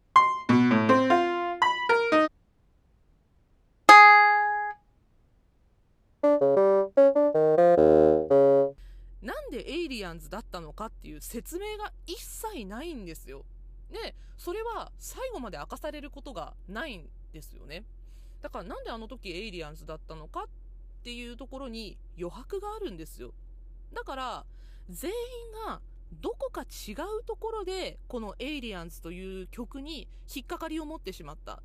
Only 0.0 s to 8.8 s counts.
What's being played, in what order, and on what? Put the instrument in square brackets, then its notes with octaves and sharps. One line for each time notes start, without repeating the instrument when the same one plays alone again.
[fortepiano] C6
B2
A2
C4
F4
B5
A#4
D#4
[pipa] G#4
[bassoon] D4
C#3
G3
C#4
D4
D#3
F3
D#2
C#3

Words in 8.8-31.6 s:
なんでエイリアンズだったのかっていう説明が一切ないんですよ。で、それは最後まで明かされることがないんですよね。だからなんであの時エイリアンズだったのかっていうところに余白があるんですよ。だから、全員がどこか違うところで、このエイリアンズという曲に引っかかりを持ってしまった。